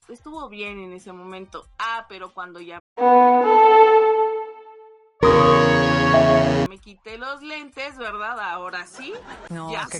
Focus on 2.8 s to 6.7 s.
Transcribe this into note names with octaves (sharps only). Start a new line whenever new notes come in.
B3
A4
E2 C#3 F#4 A#4 C#5 D#6
G#4 E5 G5